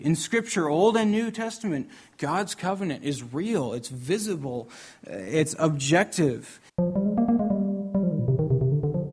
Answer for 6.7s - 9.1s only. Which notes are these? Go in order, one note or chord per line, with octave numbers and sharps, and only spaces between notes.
F3
G3
G#3
A#3
A#3
G#3
G3
G3
F3
D#3
A#2
C3
D#3
C3
C3
D3
D3
F3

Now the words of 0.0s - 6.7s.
In Scripture, Old and New Testament, God's covenant is real, it's visible, uh, it's objective.